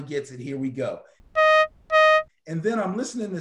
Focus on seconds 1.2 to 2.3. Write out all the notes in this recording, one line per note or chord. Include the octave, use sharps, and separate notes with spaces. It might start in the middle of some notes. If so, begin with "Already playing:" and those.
D#5
D#5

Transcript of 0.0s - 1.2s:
gets it. Here we go.